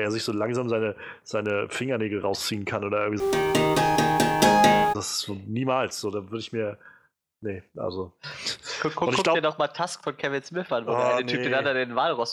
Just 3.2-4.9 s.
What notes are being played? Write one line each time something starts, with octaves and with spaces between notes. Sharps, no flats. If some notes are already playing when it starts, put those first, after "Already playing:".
Already playing: G4
D#3
D#3
D#3 G#4
D#3
D#3
G#2 G#4
D#3